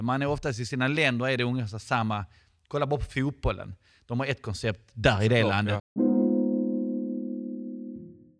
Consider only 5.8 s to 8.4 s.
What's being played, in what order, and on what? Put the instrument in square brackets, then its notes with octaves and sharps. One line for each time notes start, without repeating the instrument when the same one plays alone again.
[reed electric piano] G#3 A#3 B3 D#4 F4 C5